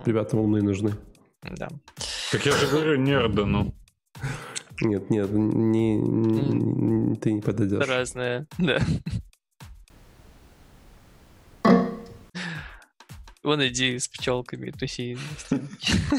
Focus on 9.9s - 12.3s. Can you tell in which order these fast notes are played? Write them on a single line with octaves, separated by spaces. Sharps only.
A3 F#3 A#3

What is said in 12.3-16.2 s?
Вон иди с пчелками туси.